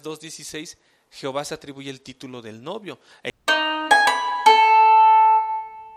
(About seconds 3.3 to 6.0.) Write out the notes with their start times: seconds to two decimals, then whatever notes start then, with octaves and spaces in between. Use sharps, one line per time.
3.48 D#4
3.91 G#5
4.07 B5
4.46 A4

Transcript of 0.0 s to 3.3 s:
2.16, Jehová se atribuye el título del novio, e